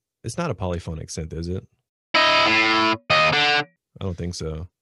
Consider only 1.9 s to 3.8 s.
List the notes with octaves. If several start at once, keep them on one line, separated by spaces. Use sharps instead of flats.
E4 D#5
A2
D#2 D#5
D3